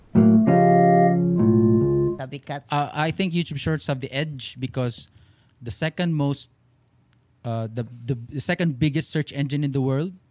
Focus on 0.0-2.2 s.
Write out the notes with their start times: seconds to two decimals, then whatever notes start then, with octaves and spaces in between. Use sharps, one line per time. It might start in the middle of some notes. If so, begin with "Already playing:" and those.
0.16 A2 F#3 A3 A#3
0.47 C#3 F3 C#4 G4 D#5 F5
1.38 B1 A2 G#3 F4
1.81 C#2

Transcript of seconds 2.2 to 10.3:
Copycats. Uh, I think YouTube Shorts have the edge because the second most, uh, the, the the second biggest search engine in the world,